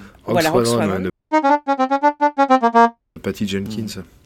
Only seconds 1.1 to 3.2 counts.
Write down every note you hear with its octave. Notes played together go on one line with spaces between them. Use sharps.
D#4
C#4
D4
C#4
C4
C#4
D4
D4
C#4
C4
A#3
A#3